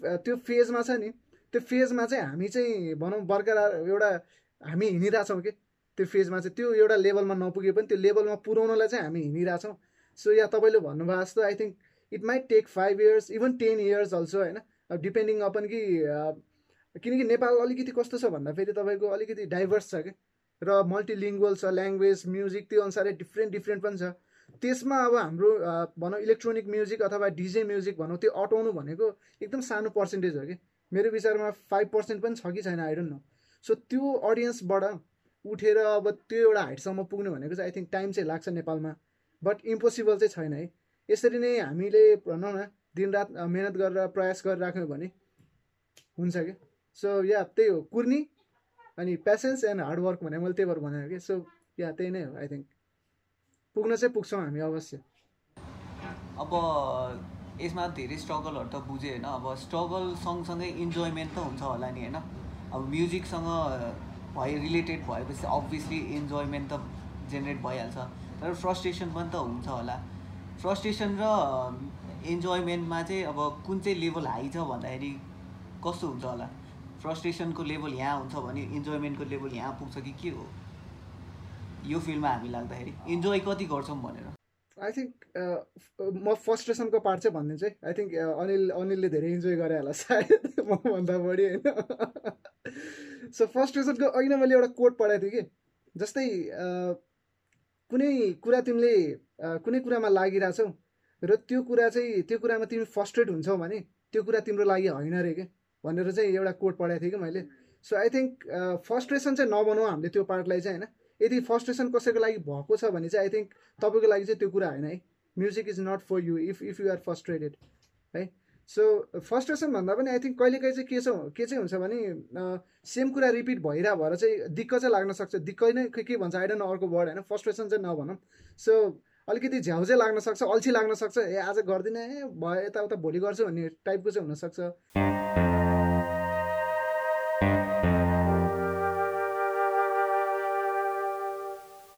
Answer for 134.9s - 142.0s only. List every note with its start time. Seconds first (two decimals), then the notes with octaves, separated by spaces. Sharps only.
134.96 G2 C5 D#5 A#5
135.36 F2
137.42 G2
137.83 F2
138.24 G4 A#4 D5 G5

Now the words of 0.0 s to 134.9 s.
त्यो फेजमा छ नि त्यो फेजमा चाहिँ हामी चाहिँ भनौँ बरकरार एउटा हामी हिँडिरहेछौँ कि। त्यो फेजमा चाहिँ त्यो एउटा लेभलमा नपुगे पनि त्यो लेभलमा पुऱ्याउनलाई चाहिँ हामी हिँडिरहेछौँ। सो या तपाईँले भन्नुभएको जस्तो I think it might take five years even ten years also होइन? डिपेन्डिङ अपन कि किनकि नेपाल अलिकति कस्तो छ भन्दाखेरि तपाईँको अलिकति डाइभर्स छ क्या र मल्टिलिङ्गुअल छ ल्याङ्ग्वेज म्युजिक त्यो अनुसारै डिफ्रेन्ट डिफ्रेन्ट पनि छ। त्यसमा अब हाम्रो भनौँ इलेक्ट्रोनिक म्युजिक अथवा डिजे म्युजिक भनौँ त्यो अटाउनु भनेको एकदम सानो पर्सेन्टेज हो कि? मेरो विचारमा फाइभ पर्सेन्ट पनि छ कि छैन आइडोन्ट नो सो त्यो अडियन्सबाट उठेर अब त्यो एउटा हाइटसम्म पुग्नु भनेको चाहिँ आई थिङ्क टाइम चाहिँ लाग्छ नेपालमा। बट इम्पोसिबल चाहिँ छैन है। यसरी नै हामीले भनौँ न दिनरात मिहिनेत गरेर प्रयास गरिराख्यौँ भने हुन्छ क्या सो या त्यही हो। कुर्नी अनि पेसेन्स एन्ड हार्डवर्क भने मैले त्यही भएर भनेको कि। सो या त्यही नै हो आई थिङ्क पुग्न चाहिँ पुग्छौँ हामी अवश्य। अब यसमा धेरै स्ट्रगलहरू त बुझेँ होइन। अब स्ट्रगल सँगसँगै इन्जोयमेन्ट त हुन्छ होला नि होइन? अब म्युजिकसँग भए रिलेटेड भएपछि अभियसली इन्जोयमेन्ट त जेनेरेट भइहाल्छ। तर फ्रस्ट्रेसन पनि त हुन्छ होला। फ्रस्ट्रेसन र इन्जोयमेन्टमा चाहिँ अब कुन चाहिँ लेभल हाई छ भन्दाखेरि कस्तो हुन्छ होला? फ्रस्ट्रेसनको लेभल यहाँ हुन्छ भने इन्जोयमेन्टको लेभल यहाँ पुग्छ कि के हो? यो फिल्डमा हामी लाग्दाखेरि इन्जोय कति गर्छौँ भनेर। आई थिङ्क म फर्स्ट्रेसनको पार्ट चाहिँ भनिदिन्छु है आई थिङ्क अनिल अनिलले धेरै इन्जोय गरे होला सायद। मभन्दा बढी होइन। सो फर्स्ट्रेसनको अहिले मैले एउटा कोड पढाएको थिएँ कि जस्तै कुनै कुरा तिमीले कुनै कुरामा लागिरहेछौ र त्यो कुरा चाहिँ त्यो कुरामा तिमी फर्स्ट्रेट हुन्छौ भने त्यो कुरा तिम्रो लागि होइन रे के भनेर चाहिँ एउटा कोड पढाएको थिएँ कि मैले सो आई थिङ्क फर्स्ट्रेसन चाहिँ नबनाऊ हामीले त्यो पार्टलाई चाहिँ होइन यदि फर्स्ट्रेसन कसैको लागि भएको छ भने चाहिँ आई थिङ्क तपाईँको लागि चाहिँ त्यो कुरा होइन है music is not for you if if you are frustrated है सो फर्स्ट्रेसन भन्दा पनि आई थिङ्क कहिलेकाहीँ चाहिँ के छ के चाहिँ हुन्छ भने सेम कुरा रिपिट भइरह भएर चाहिँ दिक्क चाहिँ लाग्न सक्छ। दिक्क नै के भन्छ? आइडन अर्को वर्ड होइन? फर्स्ट्रेसन चाहिँ नभनौँ। सो अलिकति झ्याउ चाहिँ लाग्न सक्छ अल्छी लाग्न सक्छ। ए आज गर्दिनँ ए भयो यताउता भोलि गर्छु भन्ने टाइपको चाहिँ हुनसक्छ